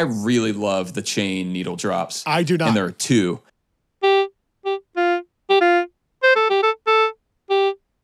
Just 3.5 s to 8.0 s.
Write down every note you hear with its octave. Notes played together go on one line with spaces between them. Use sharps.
G4
G4
F4
G4
F4
C5
A4
G4
A4
A4
G4